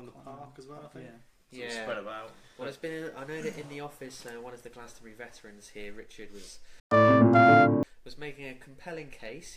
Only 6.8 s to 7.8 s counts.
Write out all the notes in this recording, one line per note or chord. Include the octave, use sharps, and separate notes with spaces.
A2 D5
C3
A#2
F5
D3